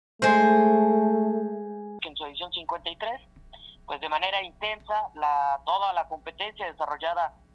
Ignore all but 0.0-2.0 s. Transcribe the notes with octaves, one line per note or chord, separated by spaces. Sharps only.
G#3 A3 C5